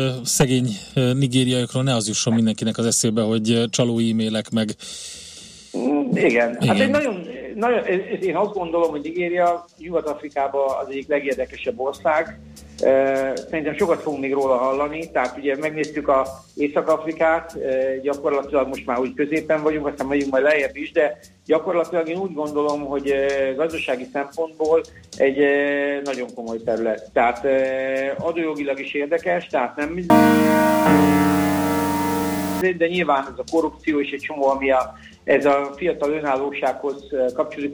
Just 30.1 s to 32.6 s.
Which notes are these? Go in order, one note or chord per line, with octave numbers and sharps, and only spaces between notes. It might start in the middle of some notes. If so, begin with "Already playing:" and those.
Already playing: G#2 D#3 A#3
F#2 D3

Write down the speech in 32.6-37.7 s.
de nyilván ez a korrupció és egy csomó, ami a ez a fiatal önállósághoz kapcsolódik,